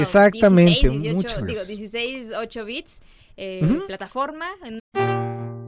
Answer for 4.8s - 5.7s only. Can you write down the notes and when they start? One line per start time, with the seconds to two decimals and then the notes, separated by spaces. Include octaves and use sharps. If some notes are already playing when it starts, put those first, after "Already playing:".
4.96 A#2 G4